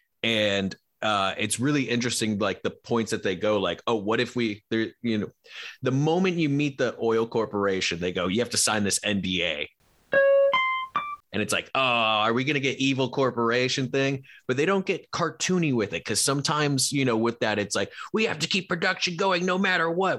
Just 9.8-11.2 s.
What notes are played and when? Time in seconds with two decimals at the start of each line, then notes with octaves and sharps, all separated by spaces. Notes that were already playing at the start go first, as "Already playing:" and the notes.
10.13 C#5
10.53 C6
10.96 D6